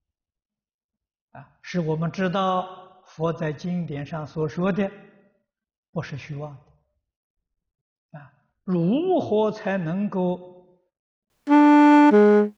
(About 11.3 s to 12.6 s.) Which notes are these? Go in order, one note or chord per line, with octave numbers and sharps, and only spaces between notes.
D4
G#3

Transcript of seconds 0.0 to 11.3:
啊，是我们知道佛在经典上所说的，不是虚妄的。啊，如何才能够